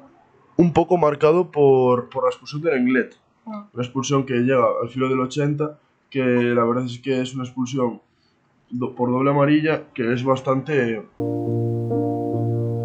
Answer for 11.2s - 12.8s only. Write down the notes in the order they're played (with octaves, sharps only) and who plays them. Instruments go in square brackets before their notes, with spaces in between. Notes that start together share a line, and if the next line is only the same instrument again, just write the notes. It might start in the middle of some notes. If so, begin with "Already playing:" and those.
Already playing: [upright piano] A#2 A#3 D4
A#2
A#3 D4
A#2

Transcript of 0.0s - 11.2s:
un poco marcado por, por la expulsión del Englet. Mm. Una expulsión que llega al filo del 80, que la verdad es que es una expulsión do- por doble amarilla que es bastante